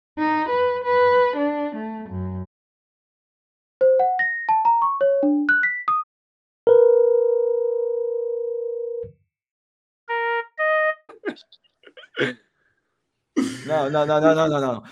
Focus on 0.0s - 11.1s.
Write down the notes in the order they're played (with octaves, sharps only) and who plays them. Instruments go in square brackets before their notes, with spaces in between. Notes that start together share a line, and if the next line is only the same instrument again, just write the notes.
[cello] D#4
B4
B4
D4
A3
F#2
[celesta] C5
F#5
A#6
A5
A#5
C#6
C#5
D4
F#6
B6
D#6
[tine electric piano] A#4 B4
[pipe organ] A#4
D#5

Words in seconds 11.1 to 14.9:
Não, não, não, não, não, não.